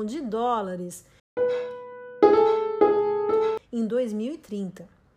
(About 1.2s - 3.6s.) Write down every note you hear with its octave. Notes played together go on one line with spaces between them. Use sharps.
B4
G#4
A4
G#4
A4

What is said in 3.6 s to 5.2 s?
em 2030.